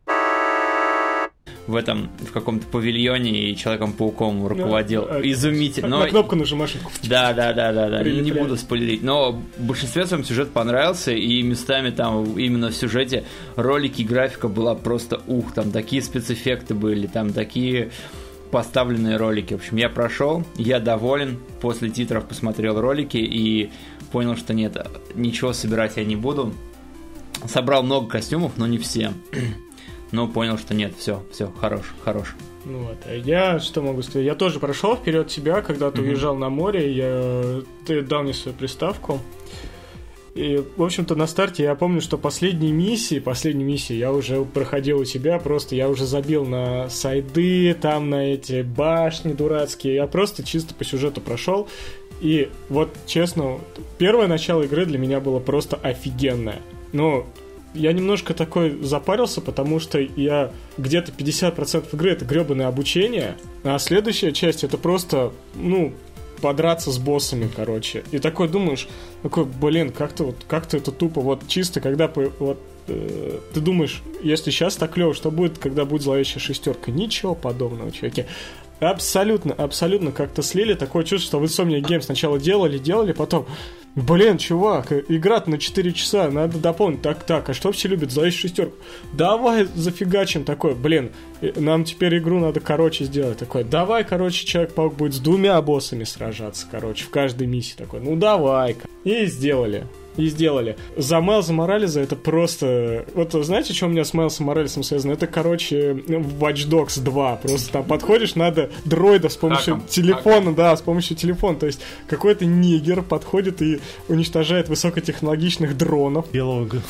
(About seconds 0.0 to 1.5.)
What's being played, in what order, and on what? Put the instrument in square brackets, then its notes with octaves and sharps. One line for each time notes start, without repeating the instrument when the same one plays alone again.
[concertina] D#4 E4 F#4 G4 A4 C#5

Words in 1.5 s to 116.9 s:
в этом, в каком-то павильоне и Человеком-пауком руководил. а, Изумительно. На Но- кнопку нажимаешь. Да, да, да, да, да. Не, буду спойлерить. Но в большинстве своем сюжет понравился, и местами там именно в сюжете ролики графика была просто ух, там такие спецэффекты были, там такие поставленные ролики. В общем, я прошел, я доволен. После титров посмотрел ролики и понял, что нет, ничего собирать я не буду. Собрал много костюмов, но не все. Но понял, что нет, все, все, хорош, хорош. Ну вот, а я что могу сказать? Я тоже прошел вперед тебя, когда ты уезжал на море, я ты дал мне свою приставку. И, в общем-то, на старте я помню, что последние миссии, последние миссии я уже проходил у тебя, просто я уже забил на сайды, там на эти башни дурацкие, я просто чисто по сюжету прошел. И вот, честно, первое начало игры для меня было просто офигенное. Ну, я немножко такой запарился, потому что я где-то 50% игры это гребаное обучение, а следующая часть это просто, ну, подраться с боссами, короче. И такой думаешь, такой, блин, как-то вот, как-то это тупо, вот чисто, когда вот э, ты думаешь, если сейчас так клево, что будет, когда будет зловещая шестерка? Ничего подобного, чуваки. Абсолютно, абсолютно как-то слили. Такое чувство, что вы Insomnia Games сначала делали, делали, потом, блин, чувак, игра на 4 часа, надо дополнить. Так, так, а что все любят? Зловещую шестерку. Давай зафигачим такой, блин, э, нам теперь игру надо короче сделать. Такой, давай, короче, Человек-паук будет с двумя боссами сражаться, короче, в каждой миссии. Такой, ну давай-ка. И сделали. И сделали. За Майлза Морализа это просто... Вот знаете, что у меня с Майлзом Морализом связано? Это, короче, Watch Dogs 2. Просто там подходишь, надо дроида с помощью Хаком. телефона, да, с помощью телефона. То есть какой-то нигер подходит и уничтожает высокотехнологичных дронов белого,